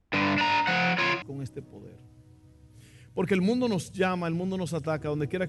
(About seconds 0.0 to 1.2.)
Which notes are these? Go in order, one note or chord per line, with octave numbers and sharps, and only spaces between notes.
G2 D3
D4 A#5
F3 F#5
F4 C#5